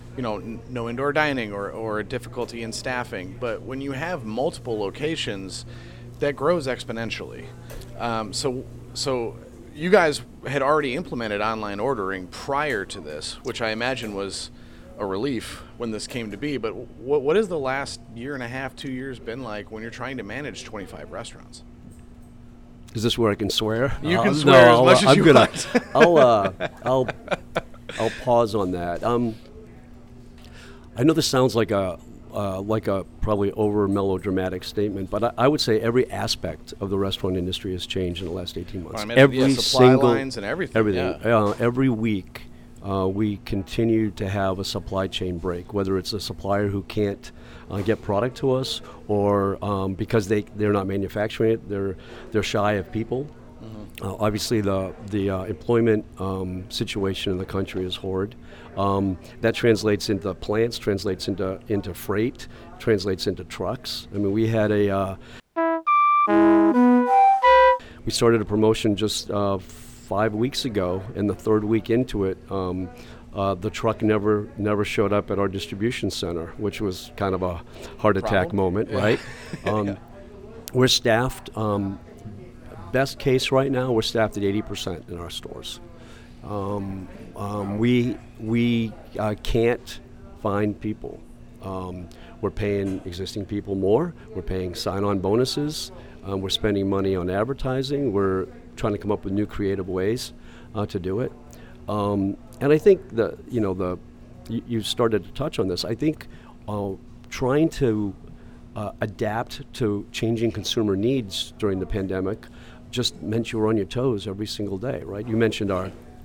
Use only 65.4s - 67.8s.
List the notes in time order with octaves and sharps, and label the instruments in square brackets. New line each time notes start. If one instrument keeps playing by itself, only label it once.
[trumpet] E4
D6
[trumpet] G#3 [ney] E4
[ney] B3 [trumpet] B4
[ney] G5
[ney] C5 [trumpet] B5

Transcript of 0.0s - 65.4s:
you know n- no indoor dining or, or difficulty in staffing. But when you have multiple locations, that grows exponentially. Um, so so you guys had already implemented online ordering prior to this, which I imagine was a relief when this came to be. But what what has the last year and a half, two years been like when you're trying to manage 25 restaurants? Is this where I can swear? You can uh, swear no, as much I'll, as you gonna, want. I'll, uh, I'll, I'll pause on that. Um, I know this sounds like a uh, like a probably over melodramatic statement, but I, I, would say every aspect of the restaurant industry has changed in the last 18 months. I mean, every yeah, supply single, lines and everything. Everything. Yeah. Uh, every week, uh, we continue to have a supply chain break, whether it's a supplier who can't uh, get product to us, or um, because they they're not manufacturing it, they're they're shy of people. Mm-hmm. Uh, obviously, the the uh, employment um, situation in the country is horrid. Um, that translates into plants, translates into into freight, translates into trucks. I mean, we had a uh,